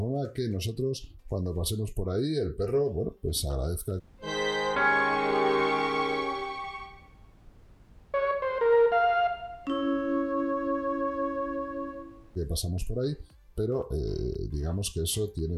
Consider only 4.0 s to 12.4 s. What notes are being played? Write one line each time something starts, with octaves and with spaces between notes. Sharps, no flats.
D#3 G#3 C5 G6 B6
C#4 G4 C#6
C#5
C5
A#4
F5
C#4 E4 C#5